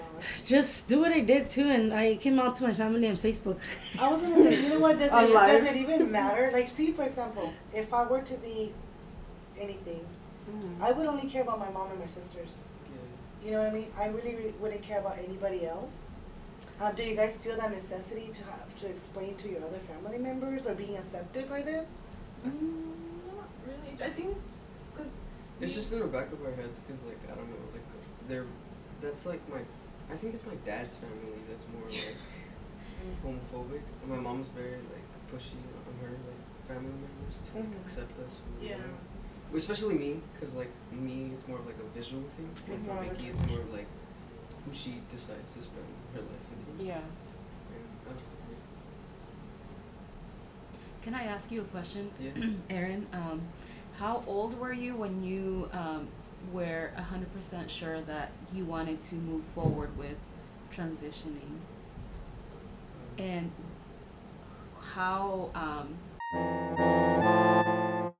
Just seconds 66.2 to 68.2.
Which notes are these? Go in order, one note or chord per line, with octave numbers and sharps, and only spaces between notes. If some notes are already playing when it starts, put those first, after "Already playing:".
Already playing: A#5
F2 E3
F2 E3 A#5
A2 F3 A5
A2 F3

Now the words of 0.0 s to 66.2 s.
Just do what I did too, and I came out to my family on Facebook. I was gonna say, you know what? Does it, does it even matter? Like, see, for example, if I were to be anything, Mm-hmm. I would only care about my mom and my sisters. Yeah. You know what I mean? I really, really wouldn't care about anybody else. Um, do you guys feel that necessity to have to explain to your other family members or being accepted by them? Mm, not really. I think it's because. It's just in the back of our heads because, like, I don't know, like, they're, that's like my, I think it's my dad's family that's more like homophobic. And my mom's very like pushy on her like family members to like Mhm. accept us. who Yeah. are. Well, Especially me, because like me, it's more of like a visual thing. With Mhm. Vicky, it's more of like who she decides to spend her life with. Yeah. And I don't know. Can I ask you a question, Yeah. Aaron? Um, how old were you when you um, were hundred percent sure that you wanted to move forward with transitioning? And how um,